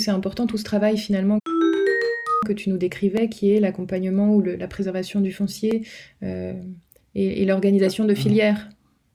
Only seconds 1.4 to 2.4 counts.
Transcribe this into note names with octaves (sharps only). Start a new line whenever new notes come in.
E4
G4
G4
A#4
A#4
D#6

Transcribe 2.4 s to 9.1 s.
que tu nous décrivais, qui est l'accompagnement ou le- la préservation du foncier euh, et, et l'organisation de filières?